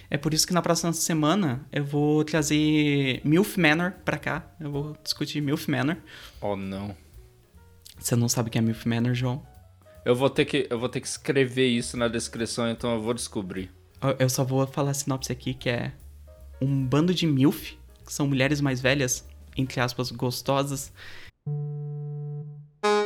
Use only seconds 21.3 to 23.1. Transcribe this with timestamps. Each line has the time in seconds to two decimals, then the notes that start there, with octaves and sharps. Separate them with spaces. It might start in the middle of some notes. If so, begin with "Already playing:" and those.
21.46 D3
22.84 G#3